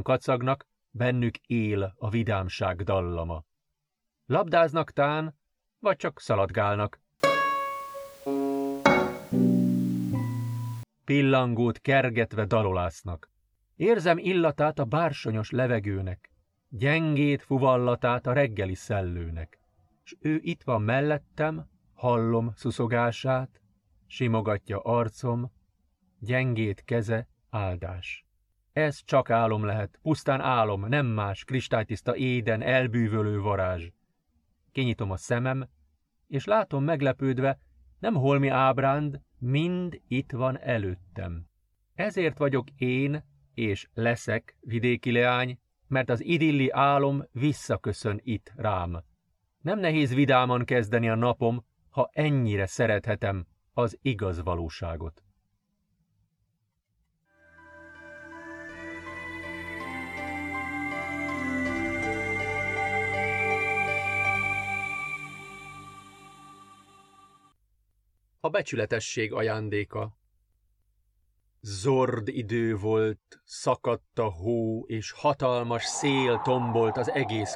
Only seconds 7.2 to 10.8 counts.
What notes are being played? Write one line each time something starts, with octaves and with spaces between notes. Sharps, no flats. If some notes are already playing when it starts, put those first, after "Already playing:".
C#5
C#3
B2 C#4
B2 F#3 B3 D4 G4
A#2 C4 B5